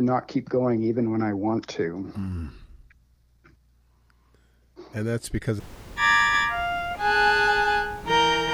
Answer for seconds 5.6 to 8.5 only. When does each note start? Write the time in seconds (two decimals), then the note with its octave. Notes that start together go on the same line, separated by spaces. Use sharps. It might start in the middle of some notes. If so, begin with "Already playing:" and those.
5.97 A#5 B5 D6 G#6 A6
6.50 F5
6.98 G#4 G#5 A5 F#6
8.05 E3 A#4 A#5 G6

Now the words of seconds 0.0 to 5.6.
not keep going even when I want to. Mm. And that's because